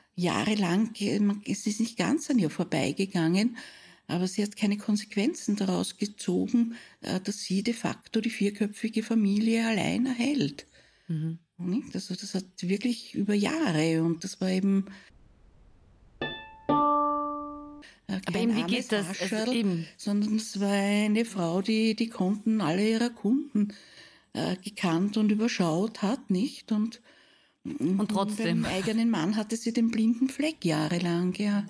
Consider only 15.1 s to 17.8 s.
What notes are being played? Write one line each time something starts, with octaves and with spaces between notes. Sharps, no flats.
A5
D4